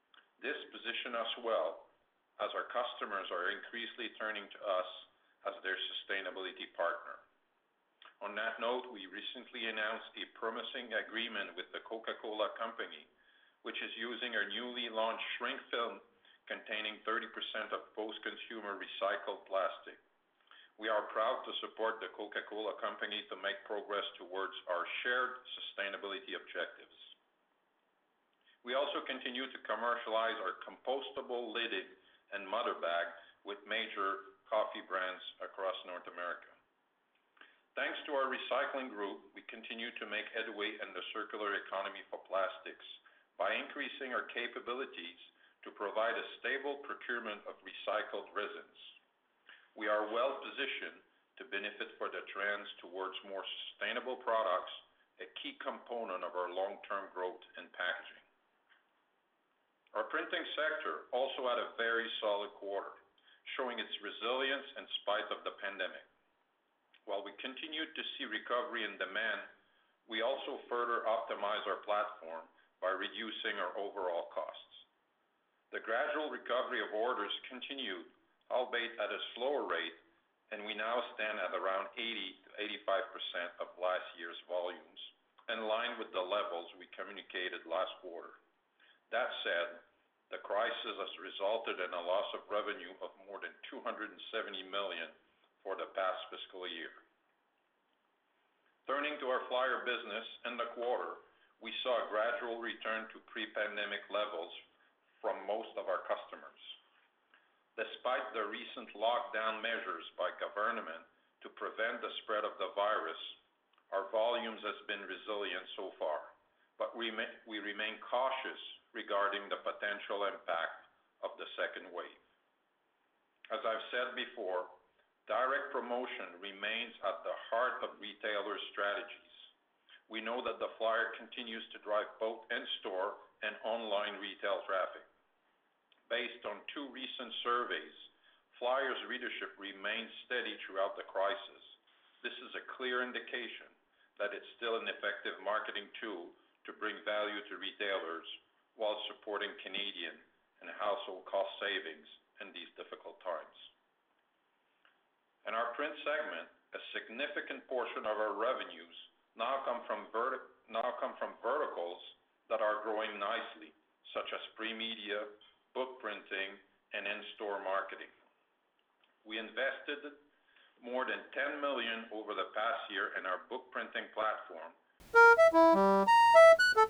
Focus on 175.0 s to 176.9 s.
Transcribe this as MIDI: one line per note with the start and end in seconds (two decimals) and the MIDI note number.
175.15 175.33 70
175.38 175.47 76
175.53 175.74 64
175.74 176.03 55
176.07 176.35 82
176.35 176.52 76
176.59 176.72 90
176.76 176.83 69